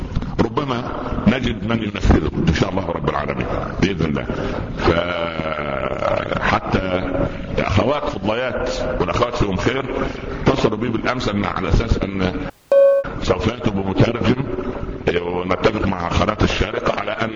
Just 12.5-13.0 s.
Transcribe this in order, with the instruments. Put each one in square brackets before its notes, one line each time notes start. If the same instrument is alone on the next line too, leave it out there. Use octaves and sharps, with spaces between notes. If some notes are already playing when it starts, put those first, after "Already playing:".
[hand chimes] C#5